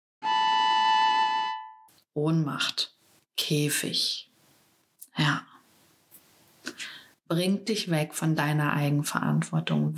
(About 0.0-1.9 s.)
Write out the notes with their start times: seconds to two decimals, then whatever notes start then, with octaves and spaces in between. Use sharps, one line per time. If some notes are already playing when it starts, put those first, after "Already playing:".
0.24 A5 B5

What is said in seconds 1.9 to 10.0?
Ohnmacht, Käfig. Ja. Bringt dich weg von deiner Eigenverantwortung.